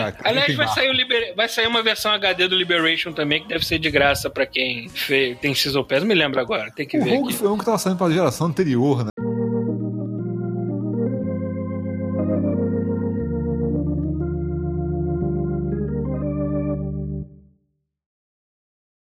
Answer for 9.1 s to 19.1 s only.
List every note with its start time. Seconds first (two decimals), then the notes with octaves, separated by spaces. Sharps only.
9.17 A#2 G3 A#3 A#4
9.68 D#4
9.80 D#4
9.93 D#4
10.00 D4
10.06 D#4
10.18 F3 F4
10.68 D4
10.81 D#4
10.93 A#3 A#4
11.06 C4 C5
11.19 G2 F3 G#3 C4
12.19 D#4 D#5
12.28 C5
12.36 D4 D5
12.53 A#3 A#4
13.20 D#2 D3 F3
13.71 D4
13.86 D4
13.97 D4
14.03 D#4
14.20 F3 F4
15.21 D2 D3 G3
15.71 G#3 G#4
15.88 A#3 A#4
16.05 C4 C5
16.14 D#5
16.21 D4 D5